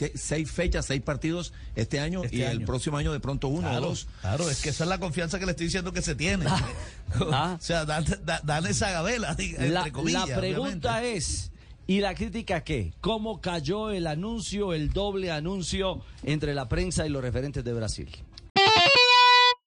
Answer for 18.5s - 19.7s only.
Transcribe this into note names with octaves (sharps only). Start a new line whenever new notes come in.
G4
A4
F4
C#5
B4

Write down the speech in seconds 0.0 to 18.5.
seis fechas, seis partidos este año Este y el próximo año de pronto uno Claro, o dos. claro, es que esa es la confianza que le estoy diciendo que se tiene. Ah. o sea, dan, da- dan esa gabela, La, comillas. la pregunta obviamente. es, ¿y la crítica qué? ¿Cómo cayó el anuncio, el doble anuncio entre la prensa y los referentes de Brasil?